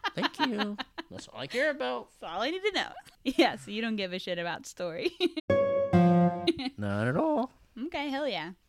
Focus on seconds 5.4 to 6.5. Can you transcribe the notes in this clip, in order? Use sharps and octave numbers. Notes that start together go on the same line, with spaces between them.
C#5
F3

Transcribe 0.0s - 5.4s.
Thank you. That's all I care about. That's all I need to know. Yeah, so you don't give a shit about story.